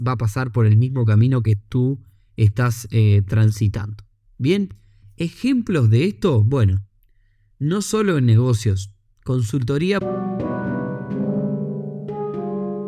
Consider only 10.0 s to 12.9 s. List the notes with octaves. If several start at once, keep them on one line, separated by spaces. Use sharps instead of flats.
B2 F3 G3 F#4 D5
G3 B3 D#4 E4 B4 C#5
C#3 F#3 B3 D4
D3 G3 G#3 B3 C4
G#4
G3 F4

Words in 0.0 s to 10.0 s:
va a pasar por el mismo camino que tú estás eh, transitando. Bien, ejemplos de esto, bueno, no solo en negocios, consultoría,